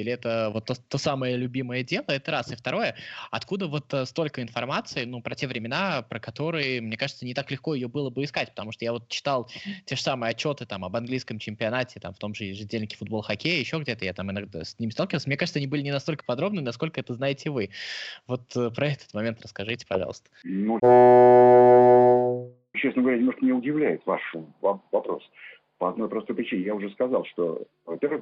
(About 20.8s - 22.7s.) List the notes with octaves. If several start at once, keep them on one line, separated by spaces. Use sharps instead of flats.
B2